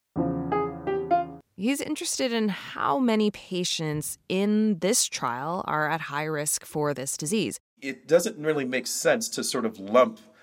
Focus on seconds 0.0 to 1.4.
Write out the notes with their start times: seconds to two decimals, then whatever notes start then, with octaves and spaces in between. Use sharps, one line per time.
0.16 E2 C#3 F3
0.52 G#4
0.87 G4
1.11 F4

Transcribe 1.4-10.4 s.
He's interested in how many patients in this trial are at high risk for this disease. It doesn't really make sense to sort of lump